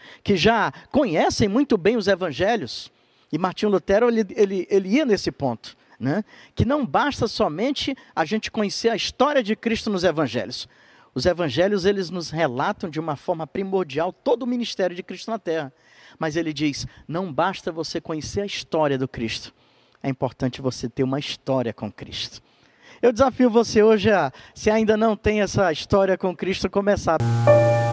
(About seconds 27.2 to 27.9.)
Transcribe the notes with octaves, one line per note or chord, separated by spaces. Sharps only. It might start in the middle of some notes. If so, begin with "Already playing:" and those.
Already playing: A#2
D5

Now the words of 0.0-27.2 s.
que já conhecem muito bem os evangelhos? E Martinho Lutero ele, ele, ele ia nesse ponto. Né? Que não basta somente a gente conhecer a história de Cristo nos evangelhos, os evangelhos, eles nos relatam de uma forma primordial todo o ministério de Cristo na terra. Mas ele diz: não basta você conhecer a história do Cristo, é importante você ter uma história com Cristo. Eu desafio você hoje a, se ainda não tem essa história com Cristo, começar a